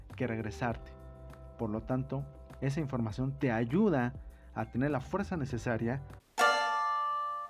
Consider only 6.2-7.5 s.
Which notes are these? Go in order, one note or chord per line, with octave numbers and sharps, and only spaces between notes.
D5 F5 A5